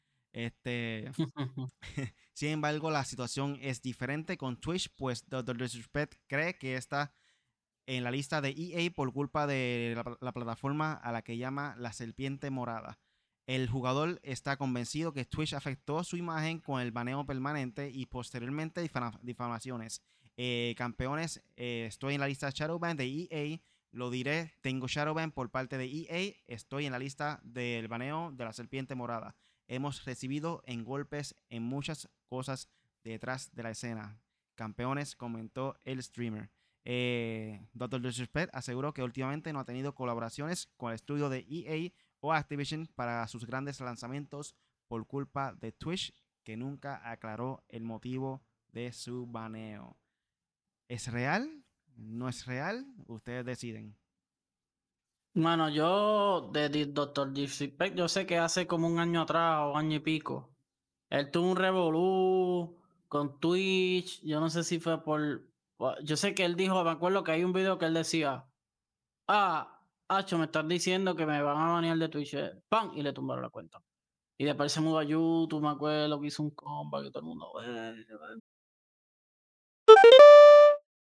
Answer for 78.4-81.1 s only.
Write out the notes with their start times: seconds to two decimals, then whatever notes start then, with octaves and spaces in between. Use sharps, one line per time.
79.89 A4
79.96 G5
80.04 A#4
80.12 C5
80.19 D5